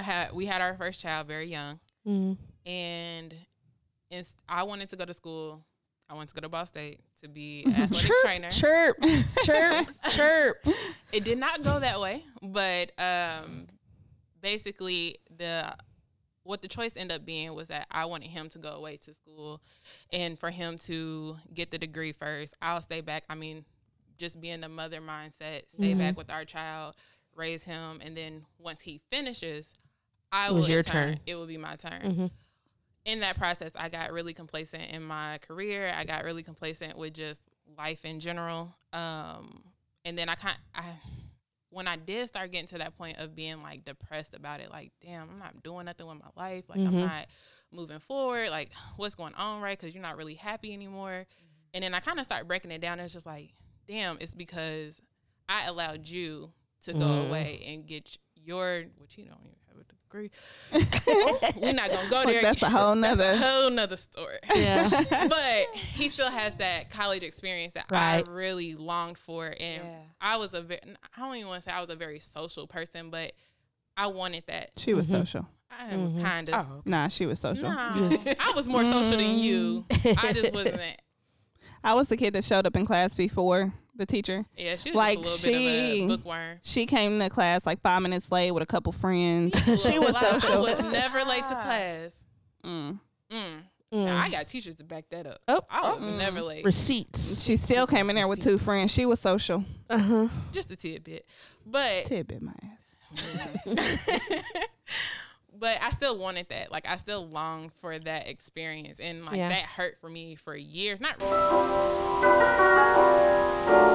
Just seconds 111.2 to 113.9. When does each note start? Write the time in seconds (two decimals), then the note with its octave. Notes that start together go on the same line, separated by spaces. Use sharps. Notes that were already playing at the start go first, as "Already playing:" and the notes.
Already playing: G3 C4
111.32 E5
111.50 G3 C4 F4
112.22 G3 C4 F4 B4
112.40 A#4
112.58 F#4
112.76 G#4
112.94 G3 C4 F4
113.66 F#3 A3 D4 F4 A#4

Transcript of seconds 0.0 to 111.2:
had we had our first child very young, Mm. And I wanted to go to school. I wanted to go to Ball State to be an athletic trainer. Chirp, chirp, chirp. It did not go that way, but um, basically the what the choice ended up being was that I wanted him to go away to school, and for him to get the degree first. I'll stay back. I mean, just being the mother mindset, stay Mm-hmm. back with our child, raise him, and then once he finishes, I It will was your turn- turn. It will be my turn. Mm-hmm. In that process, I got really complacent in my career. I got really complacent with just life in general. Um, and then I kind I when I did start getting to that point of being like depressed about it, like, damn, I'm not doing nothing with my life. Like, I'm mm-hmm. not moving forward. Like, what's going on, right? Because you're not really happy anymore. Mm-hmm. And then I kind of start breaking it down. And it's just like, damn, it's because I allowed you to go mm-hmm. away and get your, which you don't even have a degree. We're not gonna go there. That's a whole nother. A whole nother story Yeah. but he still has that college experience that Right. I really longed for. And Yeah. I was a very, I don't even want to say I was a very social person, but I wanted that. She was mm-hmm. social. I was mm-hmm. kind of. Oh, Nah, she was social. Nah, I was more social than you. I just wasn't. I was the kid that showed up in class before the teacher. Yeah, she was Like, a little bit she- of a bookworm. She came to class like five minutes late with a couple friends. she was like, I social. was never late to class. Mm. Mm. Now, I got teachers to back that up. Oh. I was never late. Receipts. She still came in there with two friends. She was social. Uh huh. Just a tidbit. But Tidbit my ass. but I still wanted that. Like I still longed for that experience, and like Yeah. that hurt for me for years. Not